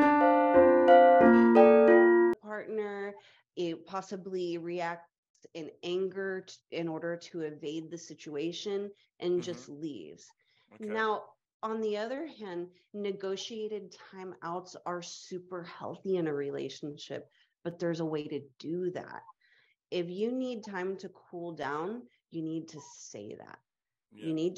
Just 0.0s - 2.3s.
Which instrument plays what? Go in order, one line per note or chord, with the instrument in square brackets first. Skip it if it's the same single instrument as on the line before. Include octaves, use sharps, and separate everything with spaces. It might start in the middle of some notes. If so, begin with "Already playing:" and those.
Already playing: [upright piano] D4
[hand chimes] C5 F5
[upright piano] C4 [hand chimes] F4
[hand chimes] C5 F5
[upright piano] A#3 [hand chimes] F4
[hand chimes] A4 D5 G5
F4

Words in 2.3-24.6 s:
partner. It possibly reacts in anger t- in order to evade the situation and mm-hmm. just leaves. Okay. Now, on the other hand, negotiated timeouts are super healthy in a relationship, but there's a way to do that if you need time to cool down, you need to say that. Yeah. You need